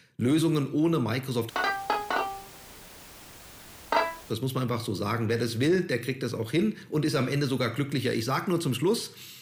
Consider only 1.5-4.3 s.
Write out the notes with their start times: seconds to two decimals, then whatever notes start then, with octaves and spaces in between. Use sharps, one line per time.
1.56 F#4
1.64 G4
1.90 G#4
2.10 F#4
2.16 G4
3.92 D#4
3.96 E4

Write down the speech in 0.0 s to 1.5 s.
Lösungen ohne Microsoft.